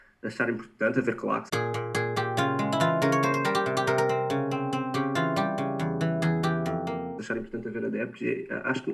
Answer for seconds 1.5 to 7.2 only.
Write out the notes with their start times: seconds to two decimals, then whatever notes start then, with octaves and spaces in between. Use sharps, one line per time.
1.52 A#2 G#4
1.74 A#2
1.95 A#2 G#4
2.16 A#2 G4
2.37 C#3 F4
2.59 G#3
2.72 E4
2.80 E3 F4
3.02 C#3 A#4
3.12 C#5
3.23 A#3 C5
3.34 C5
3.45 G3 A#4
3.55 G4
3.66 C3
3.77 G4
3.87 C3 A#4
3.98 A#4
4.09 C4
4.30 C#3
4.51 C4
4.73 C4
4.94 C#3 G4
5.15 E3 F4
5.36 G3 G4
5.58 C#3
5.79 E2
6.01 E3
6.22 E2 G#4
6.43 E3 G4
6.66 F2
6.87 A#3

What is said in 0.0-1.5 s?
achar importante haver claques,